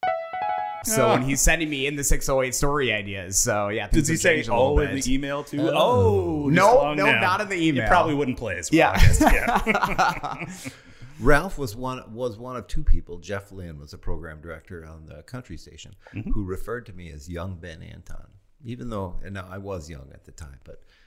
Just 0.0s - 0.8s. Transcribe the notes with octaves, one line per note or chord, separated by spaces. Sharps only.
F#5
E5
F#5
G#5
F#5
G#5